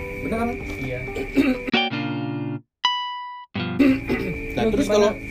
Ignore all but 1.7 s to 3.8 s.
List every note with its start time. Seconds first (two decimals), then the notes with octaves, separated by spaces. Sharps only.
1.73 A#3 F#4 C#5 D5 G5
1.90 A#2 C#3 A#3 D4 F4
2.85 B5
3.55 G2 B2 F3